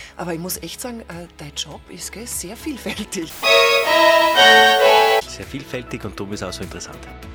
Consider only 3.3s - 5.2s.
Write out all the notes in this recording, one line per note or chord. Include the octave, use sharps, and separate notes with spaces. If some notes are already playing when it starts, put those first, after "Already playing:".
A#4 C#5 E5 C#6 D#6
E4 D#5 E5 A#5
A3 A4 C#5 F#5 G6 A#6
A4 B4 C#5 E5 G5 G#5